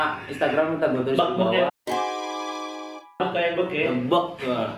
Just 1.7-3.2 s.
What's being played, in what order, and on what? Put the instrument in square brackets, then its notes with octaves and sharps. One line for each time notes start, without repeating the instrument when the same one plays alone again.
[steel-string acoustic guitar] D#4 G#4 C5 [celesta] F#4 F#5 [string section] G#5 B5 D6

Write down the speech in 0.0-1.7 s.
Instagram kita gua tulis Bak bak ya, bawah.